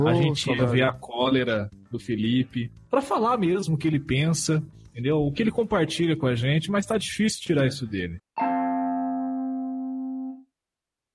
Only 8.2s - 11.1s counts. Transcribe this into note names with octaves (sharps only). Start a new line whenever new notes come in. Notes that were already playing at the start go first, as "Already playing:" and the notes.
C4 F5 A5